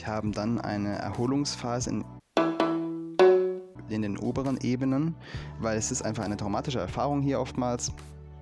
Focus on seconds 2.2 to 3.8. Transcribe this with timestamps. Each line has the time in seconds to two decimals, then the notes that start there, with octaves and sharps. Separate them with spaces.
2.37 E3
2.60 E3
3.19 F#3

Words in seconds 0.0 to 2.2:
haben dann eine Erholungsphase in,